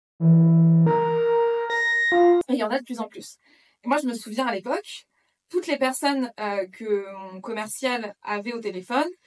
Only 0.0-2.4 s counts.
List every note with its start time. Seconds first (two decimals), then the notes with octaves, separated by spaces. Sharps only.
0.20 E3
0.86 A#4
1.70 A#6
2.12 F4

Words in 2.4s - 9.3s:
Et il y en a de plus en plus. Et moi, je me souviens à l'époque, toutes les personnes euh, que mon commercial avait au téléphone,